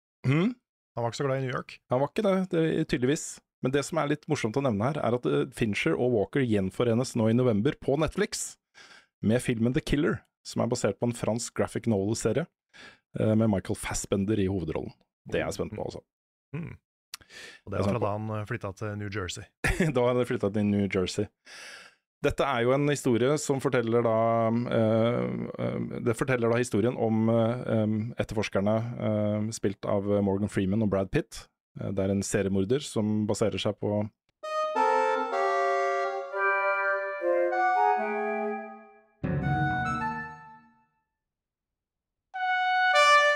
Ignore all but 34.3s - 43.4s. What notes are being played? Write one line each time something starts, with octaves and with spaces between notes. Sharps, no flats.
D#5 D#6
C4 A4 A#4 A5
G4 C#5 F5
G4 D5 B5 F6
D5
F4 C5 D#5
F#5 D6
G#4 G#5 A#5
A3 G#4 E5 G5
F#1 D2 G2 D3 F#3 C4
D#2 D#3 F#5
F1
A#3 E6
A5
F#5
D5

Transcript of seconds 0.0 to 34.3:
Hmm? Han var ikke så glad i New York. Han var ikke det, det tydeligvis. Men det som er litt morsomt å nevne her, er at eh, Fincher og Walker gjenforenes nå i november på Netflix med filmen The Killer, som er basert på en fransk graphic novel-serie eh, med Michael Fassbender i hovedrollen. Det er jeg spent på, altså. Mm. Og Det er var fra da han flytta til New Jersey. da hadde han flytta til New Jersey. Dette er jo en historie som forteller da uh, eh, Det forteller da historien om eh, etterforskerne uh, spilt av Morgan Freeman og Brad Pitt. Eh, det er en seriemorder som baserer seg på,